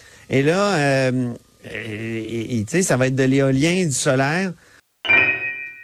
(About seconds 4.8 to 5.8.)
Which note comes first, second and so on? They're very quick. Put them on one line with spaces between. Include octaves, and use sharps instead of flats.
F#7 D7 A#6 D#7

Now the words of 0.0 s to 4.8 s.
Et là, et- et, ça va être de l'éolien, du solaire.